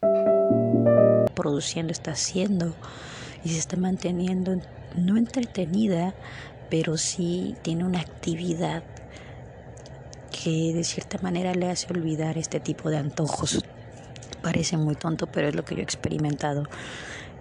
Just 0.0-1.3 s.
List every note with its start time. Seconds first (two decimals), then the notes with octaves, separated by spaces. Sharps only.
0.03 G3 E5
0.26 G3 E5
0.50 A#2
0.73 A#2
0.86 D5
0.97 G3 D#5